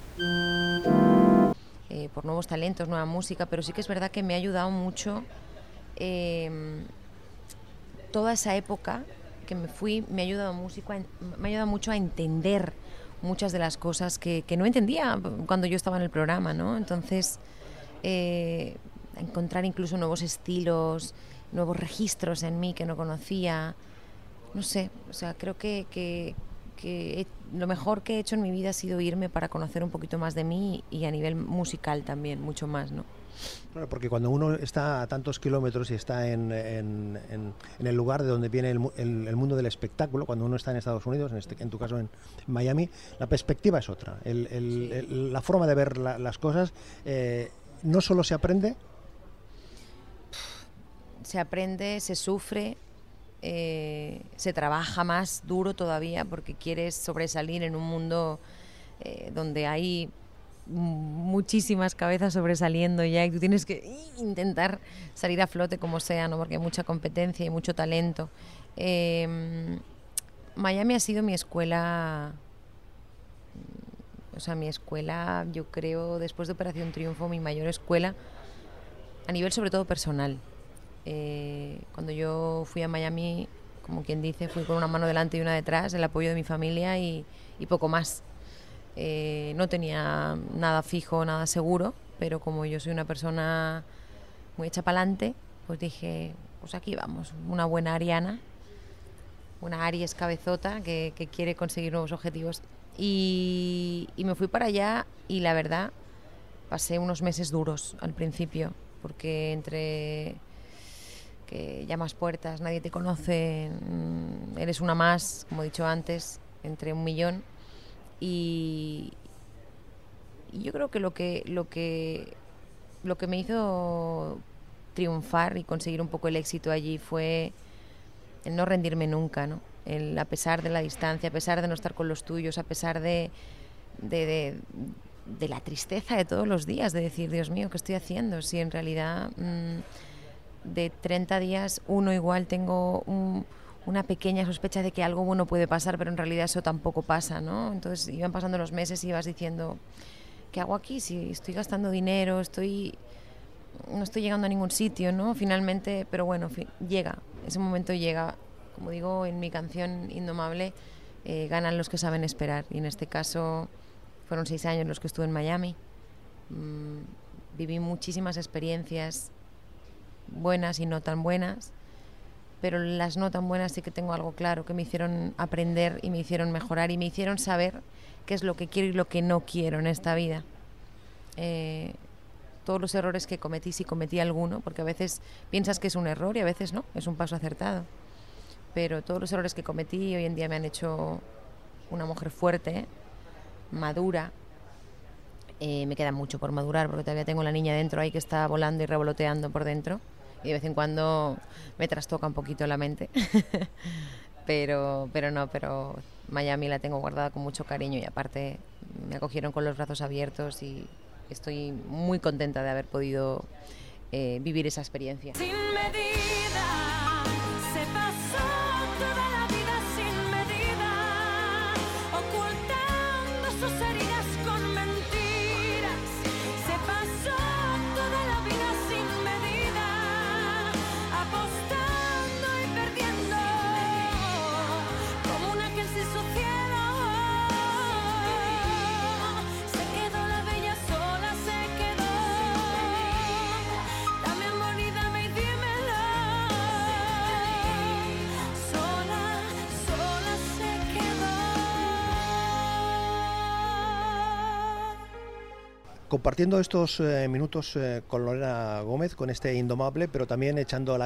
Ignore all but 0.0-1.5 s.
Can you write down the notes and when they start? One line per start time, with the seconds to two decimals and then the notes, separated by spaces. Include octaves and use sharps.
0.19 F3 G6
0.85 D#3 G3 A3 B3 E4 F4